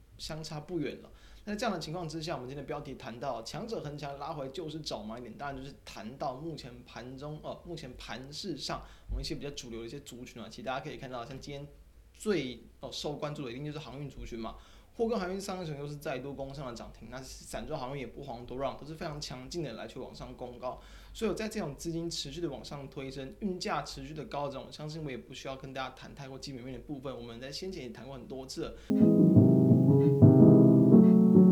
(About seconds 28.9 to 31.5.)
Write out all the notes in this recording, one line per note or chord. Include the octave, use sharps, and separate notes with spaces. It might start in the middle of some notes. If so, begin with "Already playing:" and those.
Already playing: G#3 C4
E3 G#3
D#3 F#3
C3 D#3
C3
C#3
C#3
C3 D#3
E3 G#3
F#3 A3
F#3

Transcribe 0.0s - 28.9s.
相差不远了。那这样的情况之下，我们今天标题谈到强者恒强拉回就是找买点，当然就是谈到目前盘中哦，目前盘市上我们一些比较主流的一些族群啊，其实大家可以看到，像今天最哦受关注的一定就是航运族群嘛。货柜航运上程又是再度攻上了涨停，那散装航运也不遑多让，都是非常强劲的来去往上攻高。所以在这种资金持续的往上推升，运价持续的高涨，我相信我也不需要跟大家谈太过基本面的部分。我们在先前也谈过很多次，